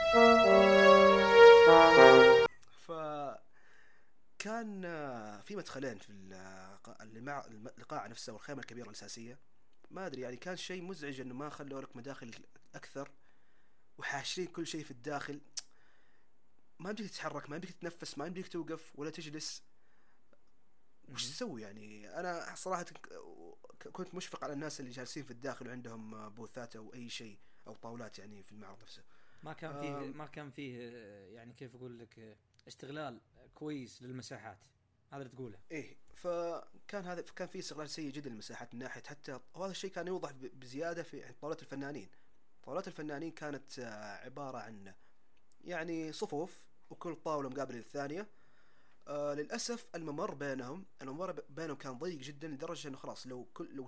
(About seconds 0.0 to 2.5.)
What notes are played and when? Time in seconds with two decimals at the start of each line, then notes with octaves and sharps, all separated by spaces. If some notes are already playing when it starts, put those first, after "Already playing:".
Already playing: E5
0.14 A#3
0.45 G3 C#5
1.06 A#4
1.67 E3 A#4
1.97 C3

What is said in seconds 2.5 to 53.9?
ف كان آه، في مدخلين في الق- المع- الم- القاعة نفسها والخيمة الكبيرة الأساسية. ما أدري يعني كان شيء مزعج إنه ما خلوا لك مداخل أكثر. وحاشرين كل شيء في الداخل. ما يمديك تتحرك ما يمديك تتنفس ما يمديك توقف ولا تجلس. وش تسوي يعني؟ أنا صراحة ك- كنت مشفق على الناس اللي جالسين في الداخل وعندهم بوثات أو أي شيء أو طاولات يعني في المعرض نفسه. ما كان فيه. ما كان فيه يعني كيف أقول لك استغلال كويس للمساحات. هذا اللي تقوله. إيه فكان هذا كان في استغلال سيء جدا للمساحات من ناحية حتى وهذا الشيء كان يوضح بزيادة في عند طاولات الفنانين. طاولات الفنانين كانت آه، عبارة عن يعني صفوف وكل طاولة مقابلة للثانية. آه للأسف الممر بينهم الممر بينهم كان ضيق جدا لدرجة إنه خلاص لو كل لو